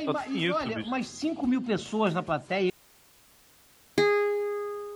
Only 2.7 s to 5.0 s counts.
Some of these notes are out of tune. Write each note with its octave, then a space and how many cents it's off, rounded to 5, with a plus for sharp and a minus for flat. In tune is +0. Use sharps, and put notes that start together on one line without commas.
G#4 -15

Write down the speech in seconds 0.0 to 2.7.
e Só tem e isso, olha, bicho. umas 5 mil pessoas na plateia,